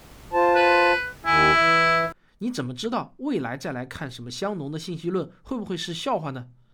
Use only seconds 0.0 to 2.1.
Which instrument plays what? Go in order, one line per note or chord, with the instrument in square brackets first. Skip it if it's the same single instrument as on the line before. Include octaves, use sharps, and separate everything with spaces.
[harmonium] F4 C5 A5
[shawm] B4
[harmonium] D#2 D#3 G#5 [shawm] E4
[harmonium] E3 E5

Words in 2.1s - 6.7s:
你怎么知道未来再来看什么香农的信息论会不会是笑话呢？